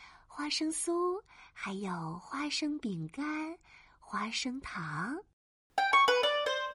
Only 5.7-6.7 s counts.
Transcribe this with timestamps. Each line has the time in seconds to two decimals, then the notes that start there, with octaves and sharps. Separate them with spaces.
5.78 G5
5.93 C#6
6.08 B4
6.23 D5
6.46 C5